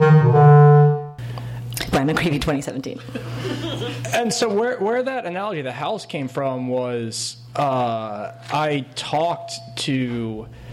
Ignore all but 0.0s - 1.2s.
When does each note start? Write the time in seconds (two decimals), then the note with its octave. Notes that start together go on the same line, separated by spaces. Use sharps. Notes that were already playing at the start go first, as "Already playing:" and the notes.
0.01 D#3
0.11 D#3
0.22 B2
0.33 D3